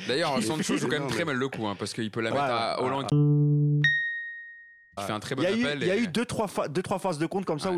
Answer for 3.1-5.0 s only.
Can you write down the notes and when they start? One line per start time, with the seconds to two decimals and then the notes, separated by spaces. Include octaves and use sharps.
3.12 D3
3.84 A#6